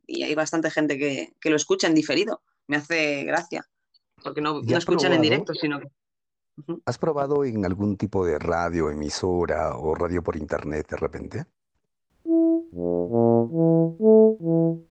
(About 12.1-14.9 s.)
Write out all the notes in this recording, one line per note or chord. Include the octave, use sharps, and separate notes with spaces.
E4
F2
A#2
E3
A3
E3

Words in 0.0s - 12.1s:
y hay bastante gente que, que lo escucha en diferido. Me hace gracia, porque no, ¿Y no escuchan en directo, sino que... Ujú. ¿Has probado en algún tipo de radio, emisora o radio por internet de repente?